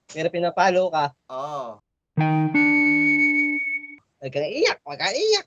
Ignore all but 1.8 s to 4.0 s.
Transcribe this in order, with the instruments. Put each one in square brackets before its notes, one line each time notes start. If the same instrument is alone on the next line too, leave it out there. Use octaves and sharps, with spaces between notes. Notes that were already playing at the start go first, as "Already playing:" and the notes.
[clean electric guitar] D#3 D#4 G5
[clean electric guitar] D4 [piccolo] C#7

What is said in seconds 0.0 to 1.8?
Pero pinapalo ka, Oo.